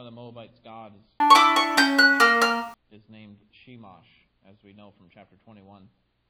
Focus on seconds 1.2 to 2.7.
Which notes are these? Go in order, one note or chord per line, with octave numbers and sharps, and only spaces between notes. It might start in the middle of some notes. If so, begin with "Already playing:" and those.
Already playing: D4
C#6
E4 D6
C#6
C#4 G6
F#6
A#3 F6
F6